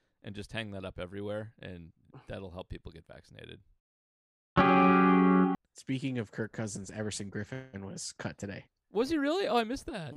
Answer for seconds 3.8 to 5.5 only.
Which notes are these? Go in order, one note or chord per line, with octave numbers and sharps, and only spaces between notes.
F#3 C#4 G4 G#4